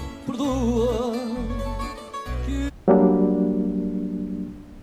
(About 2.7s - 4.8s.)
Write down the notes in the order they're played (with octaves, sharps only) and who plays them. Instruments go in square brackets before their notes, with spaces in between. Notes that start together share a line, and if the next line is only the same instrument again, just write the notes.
[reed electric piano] F#3 G3 A#3 D4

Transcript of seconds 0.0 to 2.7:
Perdoa Que